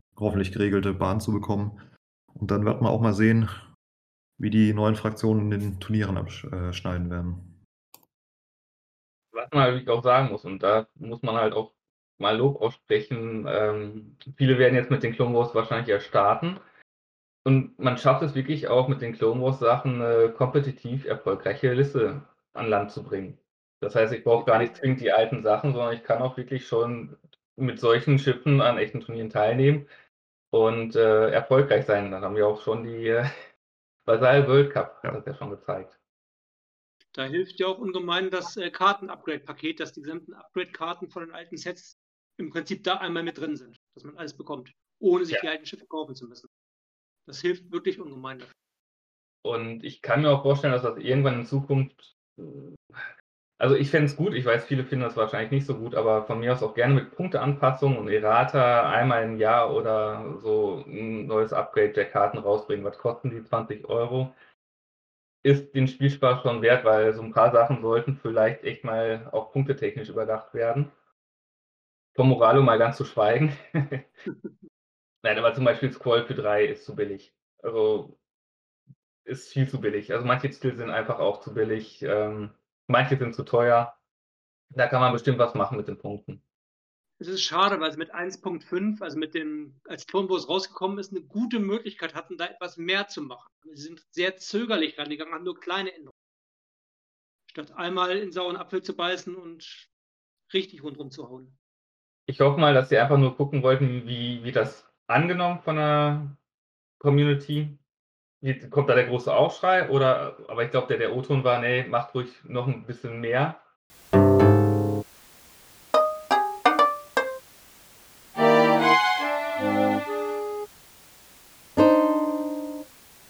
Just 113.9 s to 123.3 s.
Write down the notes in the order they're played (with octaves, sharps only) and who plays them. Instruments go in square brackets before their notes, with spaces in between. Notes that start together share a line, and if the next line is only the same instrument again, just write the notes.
[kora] G2 C3
G#2 C#3 A4
[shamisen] D#5
G4 G#4
D4 D#4 F#5
D5
C5
[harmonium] D#3 A#3 E4 [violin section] G4 D5
[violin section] F#5 G#5 C6
[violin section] D4 [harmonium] E5
[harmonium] G#2 C4
G#4
[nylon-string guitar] D4 D#4 C5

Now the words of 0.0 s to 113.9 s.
hoffentlich geregelte Bahn zu bekommen. Und dann wird man auch mal sehen, wie die neuen Fraktionen in den Turnieren abschneiden werden. Was man natürlich auch sagen muss, und da muss man halt auch mal Lob aussprechen, ähm, viele werden jetzt mit den Clone Wars wahrscheinlich ja starten. Und man schafft es wirklich auch mit den Clone Wars Sachen eine kompetitiv erfolgreiche Liste an Land zu bringen. Das heißt, ich brauche gar nicht zwingend die alten Sachen, sondern ich kann auch wirklich schon mit solchen Schiffen an echten Turnieren teilnehmen und äh, erfolgreich sein. Dann haben wir auch schon die äh, Basel World Cup, Ja. hat das ja schon gezeigt. Da hilft ja auch ungemein das äh, Karten-Upgrade-Paket, dass die gesamten Upgrade-Karten von den alten Sets im Prinzip da einmal mit drin sind, dass man alles bekommt, ohne sich Ja. die alten Schiffe kaufen zu müssen. Das hilft wirklich ungemein. Und ich kann mir auch vorstellen, dass das irgendwann in Zukunft. äh, Also ich fände es gut, ich weiß, viele finden das wahrscheinlich nicht so gut, aber von mir aus auch gerne mit Punkteanpassungen und Errata einmal im Jahr oder so ein neues Upgrade der Karten rausbringen. Was kosten die 20 Euro? Ist den Spielspaß schon wert, weil so ein paar Sachen sollten vielleicht echt mal auch punktetechnisch überdacht werden. Vom Moralo mal ganz zu schweigen. Nein, aber zum Beispiel Squall für drei ist zu billig. Also ist viel zu billig. Also manche Titel sind einfach auch zu billig. Ähm, manche sind zu teuer. Da kann man bestimmt was machen mit den Punkten. es ist schade, weil sie mit 1.5, also mit dem, als Turnbus rausgekommen ist, eine gute Möglichkeit hatten, da etwas mehr zu machen. Sie sind sehr zögerlich rangegangen, haben nur kleine Änderungen. Statt einmal in sauren Apfel zu beißen und richtig rundherum zu hauen. Ich hoffe mal, dass sie einfach nur gucken wollten, wie, wie das angenommen von der Community. Kommt da der große Aufschrei? Oder, aber ich glaube, der, der O-Ton war, nee, macht ruhig noch ein bisschen mehr.